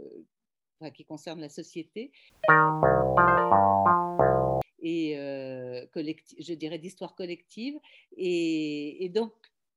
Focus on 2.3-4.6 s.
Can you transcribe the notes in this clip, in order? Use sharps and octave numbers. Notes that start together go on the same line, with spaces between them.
D#5
D#3 A#4 D5
C2
F3 D5
C5
A#4 D5
G2
F3
C2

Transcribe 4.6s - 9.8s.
et je dirais d'histoire collective. Et, donc,